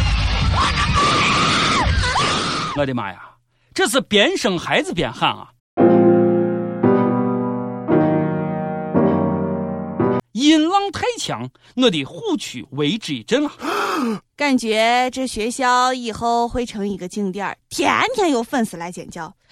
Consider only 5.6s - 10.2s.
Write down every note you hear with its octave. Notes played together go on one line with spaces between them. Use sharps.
A#2 F3 G#3 C4 F4
B2 G3 B3
D#3 F#3 A#3 D#4
F#2 D#3 G3 A#3 C#4
B2 G3 B3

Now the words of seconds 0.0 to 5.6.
我的妈呀，这是边生孩子边喊啊！